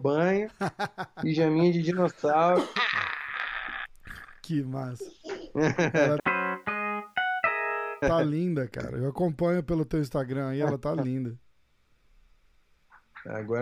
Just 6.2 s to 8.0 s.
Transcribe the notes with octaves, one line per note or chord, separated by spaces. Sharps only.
F#3 C#4 B4 C5
G#3 D#5
F#5
G#4 A#4 D#5 E5